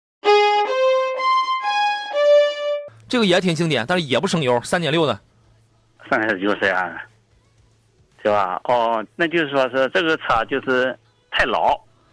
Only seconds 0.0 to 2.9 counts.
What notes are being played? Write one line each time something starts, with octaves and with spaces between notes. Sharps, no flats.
G#4
C5
C6
G#5
D5